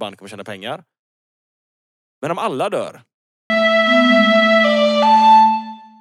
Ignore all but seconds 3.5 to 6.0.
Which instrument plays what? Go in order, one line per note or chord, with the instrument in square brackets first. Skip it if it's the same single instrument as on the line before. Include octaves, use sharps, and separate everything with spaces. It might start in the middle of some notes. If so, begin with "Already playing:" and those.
Already playing: [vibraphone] A3 [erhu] E5
[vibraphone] B3
A3
G#3
A3
[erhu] D5
A5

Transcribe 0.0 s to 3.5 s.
band kommer tjäna pengar. Men om alla dör